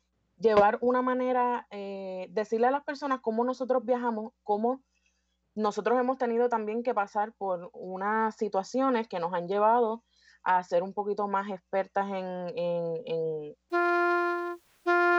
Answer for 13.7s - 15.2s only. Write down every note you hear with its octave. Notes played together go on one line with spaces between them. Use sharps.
F4
F4